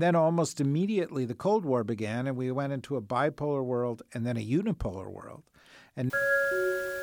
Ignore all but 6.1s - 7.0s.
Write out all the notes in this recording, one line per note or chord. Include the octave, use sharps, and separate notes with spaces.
C#5 F6 G#6
F#4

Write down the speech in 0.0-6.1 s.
then almost immediately the Cold War began, and we went into a bipolar world and then a unipolar world. And